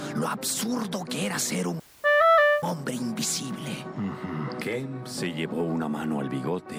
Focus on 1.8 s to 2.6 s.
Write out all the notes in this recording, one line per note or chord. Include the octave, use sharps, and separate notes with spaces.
D5
E5
D5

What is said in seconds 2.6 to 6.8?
hombre invisible. Kemp se llevó una mano al bigote